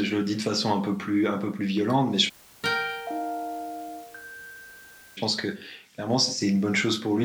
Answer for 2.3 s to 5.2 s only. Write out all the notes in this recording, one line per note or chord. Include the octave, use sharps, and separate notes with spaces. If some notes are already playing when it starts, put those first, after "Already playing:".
A#4 G5
D#4 F5
G6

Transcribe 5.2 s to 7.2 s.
pense que clairement c'est une bonne chose pour lui.